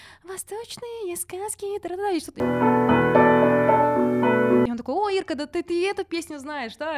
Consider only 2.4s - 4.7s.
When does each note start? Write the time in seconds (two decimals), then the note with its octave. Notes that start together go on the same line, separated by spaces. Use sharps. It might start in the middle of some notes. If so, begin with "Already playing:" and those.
Already playing: E2 B2 B3 D4 B4
2.61 B3 A4
2.89 E2 B4
3.14 B2 A4 D5
3.42 D4
3.68 D4 A4 D5
3.96 B2
4.22 A3 B4
4.50 B2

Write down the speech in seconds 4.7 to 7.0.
И он такой, о, Ирка, да ты, ты эту песню знаешь, да?